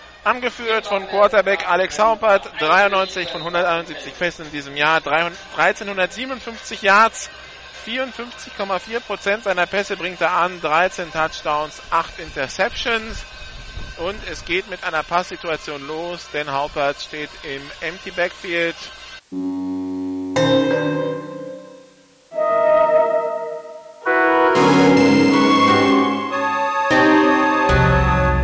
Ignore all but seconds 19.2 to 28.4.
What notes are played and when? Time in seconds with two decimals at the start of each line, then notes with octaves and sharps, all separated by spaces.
19.32 F#2
20.36 D#3 C#4 D#4 C5
20.71 D4 B4 D5
22.35 A#4 D#5 E5
24.06 E4 F#4 A#4 B4
24.55 D3 F#3 B3 C#4 G#5 C6
24.97 G#2 C7 E7
25.33 B4 C#6
25.67 C#4 F#4 G4
26.31 C#5 A5 D#6
26.91 C4 D#4 G4
27.69 C2 F2 F#3